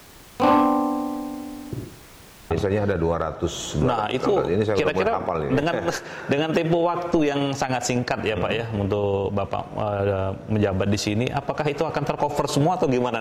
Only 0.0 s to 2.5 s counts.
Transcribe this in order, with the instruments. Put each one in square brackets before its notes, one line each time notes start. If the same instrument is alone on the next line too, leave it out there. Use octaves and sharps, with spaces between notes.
[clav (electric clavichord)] B3 C4 D4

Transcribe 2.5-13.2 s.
Desanya ada 200. 200 nah, itu kira-kira dengan dengan tempo waktu yang sangat singkat ya hmm. Pak ya untuk Bapak uh, menjabat di sini, apakah itu akan tercover semua atau gimana